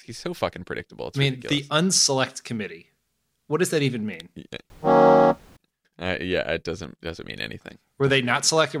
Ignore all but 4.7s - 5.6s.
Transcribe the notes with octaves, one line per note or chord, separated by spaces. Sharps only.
D#3 F#3 A#3 C#4